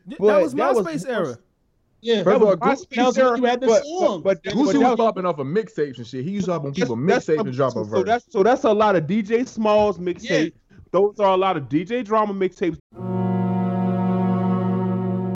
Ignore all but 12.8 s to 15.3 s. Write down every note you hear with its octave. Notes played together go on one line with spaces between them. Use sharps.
A#2 F#3